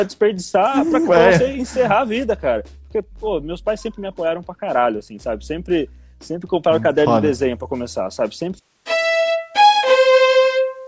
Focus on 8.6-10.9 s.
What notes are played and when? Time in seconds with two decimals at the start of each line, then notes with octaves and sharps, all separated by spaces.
8.88 E5
9.55 G#5
9.86 C5